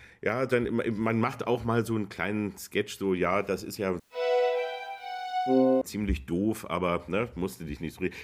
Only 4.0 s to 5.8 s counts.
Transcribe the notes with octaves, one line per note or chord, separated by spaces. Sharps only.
B4 E5 F#5
G5
F#5
C3